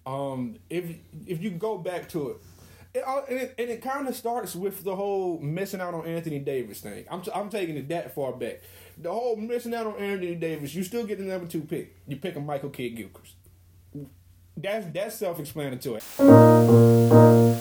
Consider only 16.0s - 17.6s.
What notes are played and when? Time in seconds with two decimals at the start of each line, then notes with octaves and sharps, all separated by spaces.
16.19 C#4
16.28 A#2 D#4
16.68 A#2
17.11 A#2 D#4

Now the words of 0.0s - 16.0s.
Um, if if you go back to it, it, and it, and it kind of starts with the whole missing out on Anthony Davis thing. I'm, t- I'm taking it that far back. The whole missing out on Anthony Davis, you still get the number two pick. You pick a Michael Kidd Gilchrist. That's that's self explanatory.